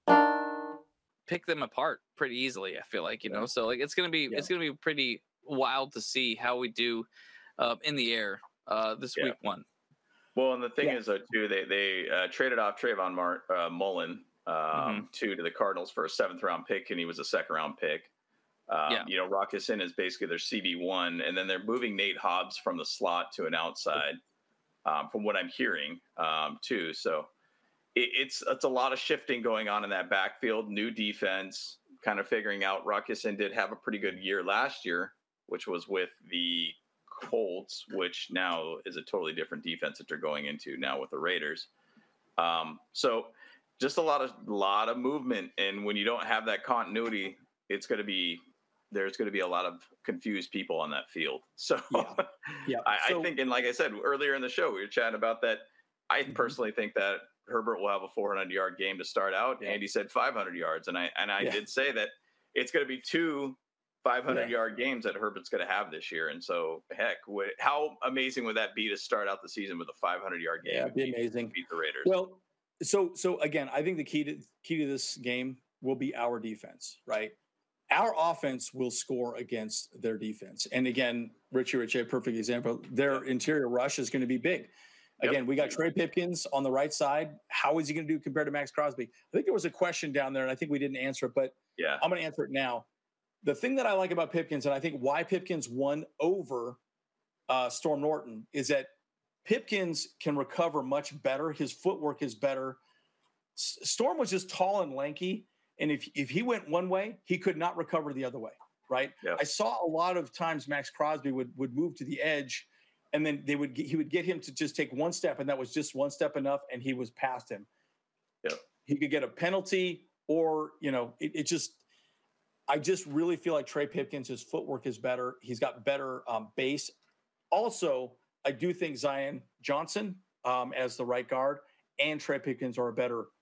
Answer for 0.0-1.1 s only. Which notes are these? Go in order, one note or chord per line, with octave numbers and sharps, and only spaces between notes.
D#3 D4 F5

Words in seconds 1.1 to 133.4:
pick them apart pretty easily. I feel like you know, so like it's gonna be Yeah. it's gonna be pretty wild to see how we do um, in the air uh, this Yeah. week one. well, and the thing Yeah. is, though, too, they they uh, traded off Trayvon Mar- uh, Mullen um, Mm-hmm. to to the Cardinals for a seventh round pick, and he was a second round pick. Um, Yeah. You know, Rock Ya-Sin is basically their CB one, and then they're moving Nate Hobbs from the slot to an outside, um, from what I'm hearing, um, too. So it, it's it's a lot of shifting going on in that backfield. New defense, kind of figuring out. Rock Ya-Sin did have a pretty good year last year, which was with the Colts, which now is a totally different defense that they're going into now with the Raiders. Um, so just a lot of lot of movement, and when you don't have that continuity, it's going to be there's going to be a lot of confused people on that field. So Yeah. Yeah. I, So- I think, and like I said earlier in the show, we were chatting about that. I Mhm. personally think that Herbert will have a 400 yard game to start out. Yeah. Andy said 500 yards, and I and I Yeah. did say that it's going to be two 500 Yeah. yard games that Herbert's going to have this year. And so, heck, would, how amazing would that be to start out the season with a 500 yard game? Yeah, it'd be amazing. Beat the Raiders. Well, so so again, I think the key to key to this game will be our defense, right? Our offense will score against their defense. And again, Richie Rich, a perfect example. Their interior rush is going to be big. Yep. Again, we got Trey Pipkins on the right side. How is he going to do compared to Maxx Crosby? I think there was a question down there, and I think we didn't answer it, but yeah, I'm going to answer it now. The thing that I like about Pipkins, and I think why Pipkins won over uh, Storm Norton, is that Pipkins can recover much better. His footwork is better. S- Storm was just tall and lanky, and if if he went one way, he could not recover the other way. Right? Yeah. I saw a lot of times Maxx Crosby would would move to the edge, and then they would get, he would get him to just take one step, and that was just one step enough, and he was past him. Yeah. He could get a penalty, or you know, it, it just. I just really feel like Trey Pipkins, his footwork is better. He's got better um, base. Also, I do think Zion Johnson um, as the right guard and Trey Pipkins are a better